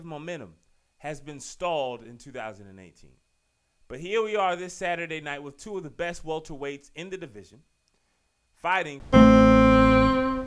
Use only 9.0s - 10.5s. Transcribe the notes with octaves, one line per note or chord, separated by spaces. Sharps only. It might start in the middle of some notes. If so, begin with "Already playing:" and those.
A1 A3 C4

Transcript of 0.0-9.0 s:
momentum has been stalled in 2018. But here we are this Saturday night with two of the best welterweights in the division fighting